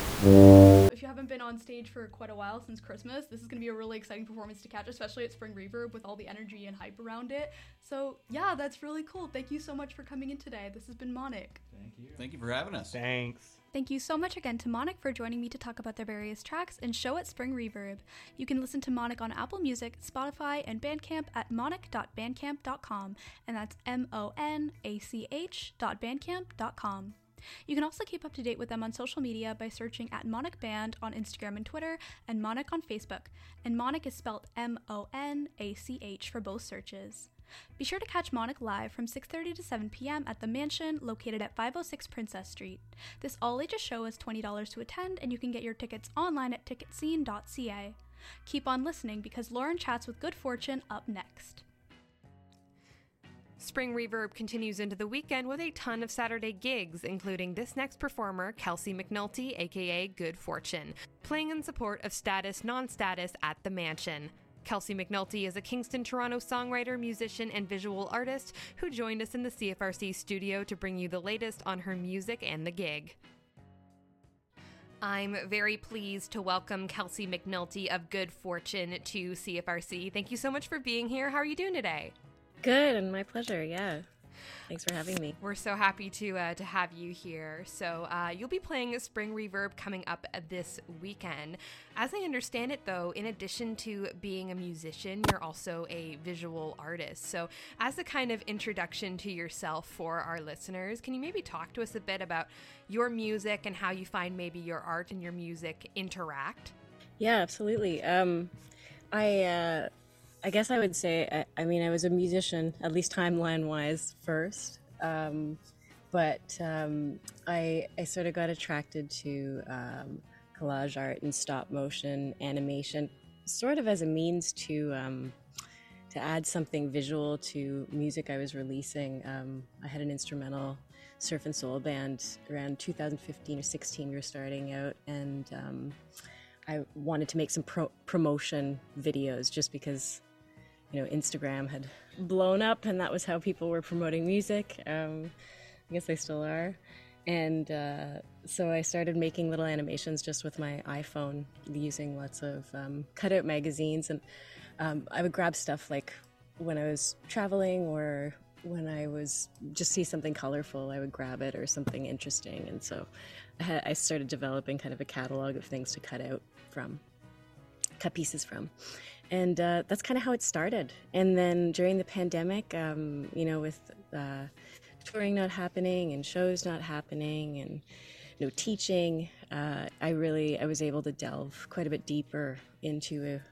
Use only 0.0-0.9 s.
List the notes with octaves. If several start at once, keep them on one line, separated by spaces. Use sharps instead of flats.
G2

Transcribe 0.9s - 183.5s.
If you haven't been on stage for quite a while since Christmas, this is going to be a really exciting performance to catch, especially at Spring Reverb with all the energy and hype around it. So, yeah, that's really cool. Thank you so much for coming in today. This has been Monach. Thank you. Thank you for having us. Thanks. Thank you so much again to Monach for joining me to talk about their various tracks and show at Spring Reverb. You can listen to Monach on Apple Music, Spotify, and Bandcamp at monach.bandcamp.com, and that's M O N A C H.bandcamp.com. You can also keep up to date with them on social media by searching at Monach Band on Instagram and Twitter and Monach on Facebook. And Monach is spelled M O N A C H for both searches. Be sure to catch Monach live from 6:30 to 7 p.m. at the Mansion located at 506 Princess Street. This all-ages show is $20 to attend and you can get your tickets online at ticketscene.ca. Keep on listening because Lauren chats with Good Fortune up next. Spring Reverb continues into the weekend with a ton of Saturday gigs, including this next performer, Kelsey McNulty, aka Good Fortune, playing in support of Status Non Status at the Mansion. Kelsey McNulty is a Kingston, Toronto songwriter, musician, and visual artist who joined us in the CFRC studio to bring you the latest on her music and the gig. I'm very pleased to welcome Kelsey McNulty of Good Fortune to CFRC. Thank you so much for being here. How are you doing today? Good, and my pleasure. Yeah. Thanks for having me. We're so happy to uh, to have you here. So uh, you'll be playing Spring Reverb coming up this weekend. As I understand it, though, in addition to being a musician, you're also a visual artist. So as a kind of introduction to yourself for our listeners, can you maybe talk to us a bit about your music and how you find maybe your art and your music interact? Yeah, absolutely. Um, I. Uh, I guess I would say, I, I, mean, I was a musician, at least timeline wise, first. Um, but um, I, I sort of got attracted to um, collage art and stop motion animation, sort of as a means to um, to add something visual to music I was releasing. Um, I had an instrumental surf and soul band around 2015 or 16. We were starting out, and um, I wanted to make some pro- promotion videos just because you know, Instagram had blown up, and that was how people were promoting music. Um, I guess they still are. And uh, so I started making little animations just with my iPhone, using lots of um, cutout magazines. And um, I would grab stuff like when I was traveling or when I was just see something colorful, I would grab it or something interesting. And so I started developing kind of a catalog of things to cut out from, cut pieces from and uh, that's kind of how it started. And then during the pandemic, um, you know, with uh, touring not happening and shows not happening and know teaching, uh, I really I was able to delve quite a bit deeper into